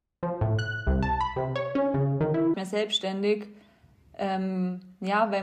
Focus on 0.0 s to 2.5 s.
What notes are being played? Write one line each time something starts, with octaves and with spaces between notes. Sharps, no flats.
F3
A2
F#6
C2
A5
B5
C3
C#5
C#4
C#3
D#3
E4